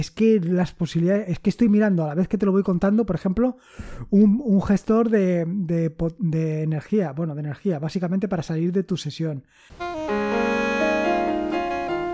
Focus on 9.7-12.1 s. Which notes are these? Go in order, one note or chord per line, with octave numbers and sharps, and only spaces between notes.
F4
D#4
G#3 C#4 G#4
A#3 A#4
D#4 D#5
F4 F5
D#4 D#5
C#4 F4 F5
C#4
D#3 F4 F5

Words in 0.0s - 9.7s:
es que las posibilidades, es que estoy mirando a la vez que te lo voy contando, por ejemplo, un, gestor de, energía, bueno, de energía, básicamente para salir de tu sesión,